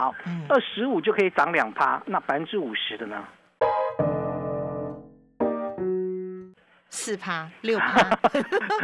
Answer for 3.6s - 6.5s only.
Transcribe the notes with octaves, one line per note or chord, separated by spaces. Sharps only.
A#4 C5 D#5 G#5 B5
F1 D3 D4 D#5
A#3 D#4 G4 D5
F#3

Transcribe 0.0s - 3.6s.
好，二十五就可以涨两趴，那百分之五十的呢？